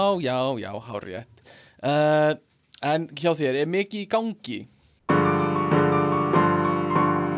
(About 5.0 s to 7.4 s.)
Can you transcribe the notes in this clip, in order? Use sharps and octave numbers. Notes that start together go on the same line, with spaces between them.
G2 D3 F3 G#3 C#6
D6
D6
C#6
G2 D3 F3 G#3
D6
C#6
G2 D3 F3 C6
C#6
C6
G2 D3 F3 C#6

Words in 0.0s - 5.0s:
já, já, hárétt uh, En hjá þér, er mikið í gangi?